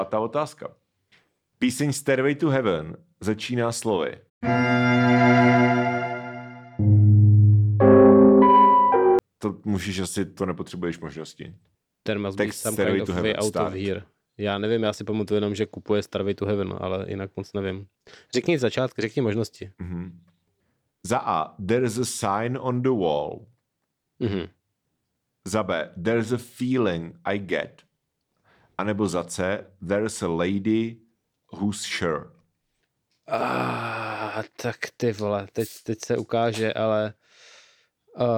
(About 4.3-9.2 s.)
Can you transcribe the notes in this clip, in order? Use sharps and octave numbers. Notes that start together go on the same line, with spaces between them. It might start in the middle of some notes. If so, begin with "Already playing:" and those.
B2 F5
G#2 B2
G#3 C4 G4 C#5
B5
F#4 A#4 G5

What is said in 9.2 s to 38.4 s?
To můžeš asi, to nepotřebuješ možnosti. Ten must be Text some Stairway kind of way Heaven out start. of here. Já nevím, já si pamatuju jenom, že kupuje Starway to Heaven, ale jinak moc nevím. Řekni začátky, řekni možnosti. Za A. There's a sign on the wall. Mhm. Za B. There's a feeling I get. A nebo za C. There's a lady who's sure. Ah, tak ty vole, teď, teď se ukáže, ale